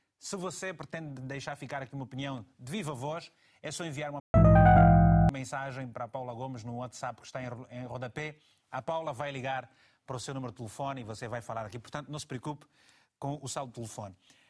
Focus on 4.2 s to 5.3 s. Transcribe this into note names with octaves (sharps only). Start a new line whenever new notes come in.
A#1 G#2 E3 E5
D#5
G5
F#5
A#1 G#2 E3 F5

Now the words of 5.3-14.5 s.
mensagem para a Paula Gomes no WhatsApp que está em rodapé. A Paula vai ligar para o seu número de telefone e você vai falar aqui. Portanto, não se preocupe com o saldo de telefone.